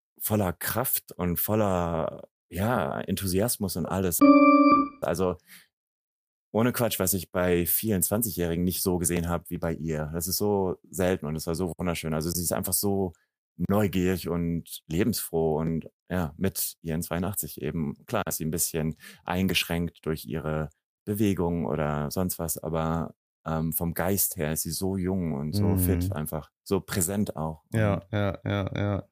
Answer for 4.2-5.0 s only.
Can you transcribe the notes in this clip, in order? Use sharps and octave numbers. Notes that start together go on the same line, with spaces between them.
C#4 D4 D6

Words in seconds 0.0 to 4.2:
voller Kraft und voller ja, Enthusiasmus und alles.